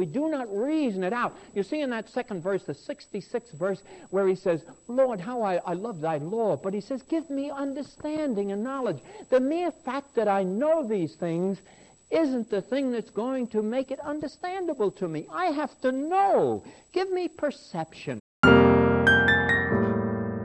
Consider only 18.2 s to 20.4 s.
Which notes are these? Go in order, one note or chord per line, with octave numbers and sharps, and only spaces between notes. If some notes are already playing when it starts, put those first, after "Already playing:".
F2 C3 G3 A#3 F6
G6
A6
A#6
A2 G3 A#3